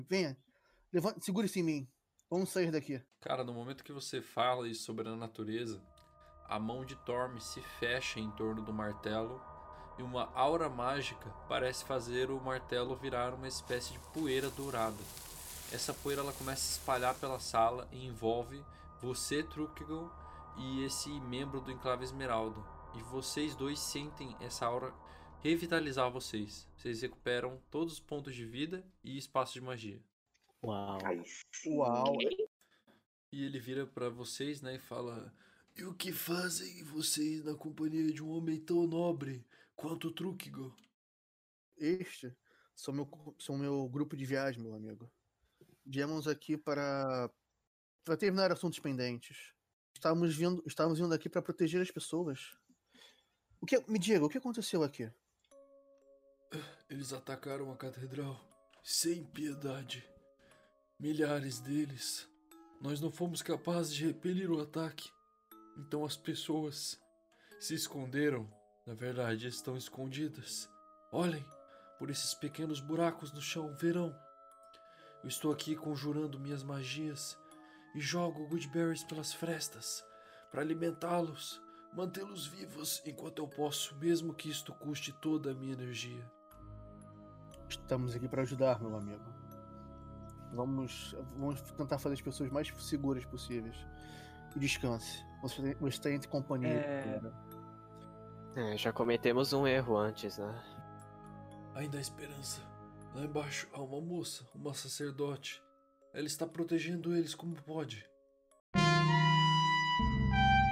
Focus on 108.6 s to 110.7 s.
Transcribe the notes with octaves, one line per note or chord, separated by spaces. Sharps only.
D#3 F#3 F4
B5
G1 C2 A3
G5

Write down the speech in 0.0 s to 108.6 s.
Venha. Levante, segure-se em mim. Vamos sair daqui. Cara, no momento que você fala isso sobre a natureza, a mão de Torm se fecha em torno do martelo e uma aura mágica parece fazer o martelo virar uma espécie de poeira dourada. Essa poeira ela começa a se espalhar pela sala e envolve você, Trukigal, e esse membro do Enclave Esmeralda. E vocês dois sentem essa aura revitalizar vocês. Vocês recuperam todos os pontos de vida e espaço de magia. Uau. Uau. E ele vira para vocês, né, e fala: E o que fazem vocês na companhia de um homem tão nobre quanto Trukigo? Este são meu, são meu grupo de viagem, meu amigo. Viemos aqui para, para terminar assuntos pendentes. Estávamos vindo, estávamos vindo aqui para proteger as pessoas. O que, me diga, o que aconteceu aqui? Eles atacaram a catedral sem piedade. Milhares deles. Nós não fomos capazes de repelir o ataque. Então as pessoas se esconderam. Na verdade, estão escondidas. Olhem por esses pequenos buracos no chão, verão. Eu estou aqui conjurando minhas magias e jogo goodberries pelas frestas para alimentá-los, mantê-los vivos enquanto eu posso, mesmo que isto custe toda a minha energia. Estamos aqui para ajudar, meu amigo. Vamos, vamos tentar fazer as pessoas mais seguras possíveis. E descanse. Você, tem companhia. É... É, já cometemos um erro antes, né? Ainda há esperança. Lá embaixo há uma moça, uma sacerdote. Ela está protegendo eles como pode.